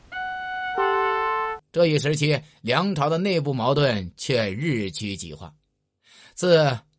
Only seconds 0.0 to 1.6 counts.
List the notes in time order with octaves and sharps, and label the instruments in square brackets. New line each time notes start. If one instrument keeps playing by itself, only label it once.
[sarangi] F#5
[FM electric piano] G4 [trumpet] A4 [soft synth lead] C6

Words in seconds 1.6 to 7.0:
这一时期，梁朝的内部矛盾却日趋激化。自